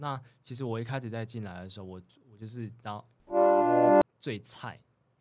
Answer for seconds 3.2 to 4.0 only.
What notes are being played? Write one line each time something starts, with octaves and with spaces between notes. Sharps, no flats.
G3 D4 F4
B2
G3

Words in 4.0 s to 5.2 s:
最菜，